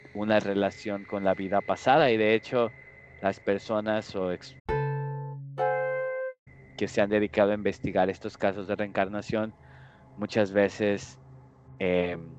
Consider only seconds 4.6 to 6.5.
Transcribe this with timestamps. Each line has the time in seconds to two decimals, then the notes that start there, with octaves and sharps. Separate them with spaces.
4.69 C#3 A4 B4 C5
5.58 A4 C5 F#5 G#5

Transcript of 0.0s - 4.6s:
una relación con la vida pasada. Y de hecho las personas o